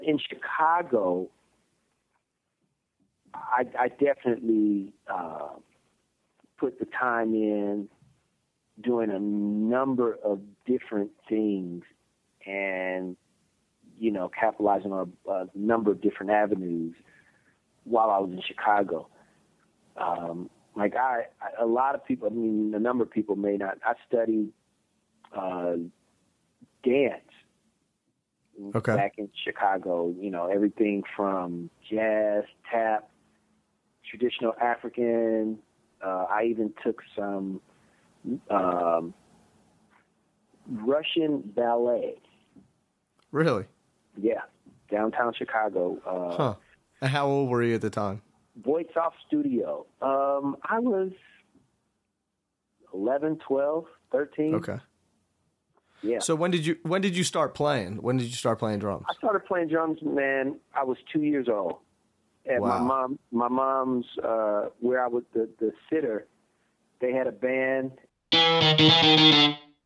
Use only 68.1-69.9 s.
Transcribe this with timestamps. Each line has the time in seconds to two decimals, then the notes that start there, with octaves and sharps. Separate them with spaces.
68.33 E3
68.62 D#3
68.79 D#3
68.89 E3
69.03 D#3
69.18 D#3
69.32 D3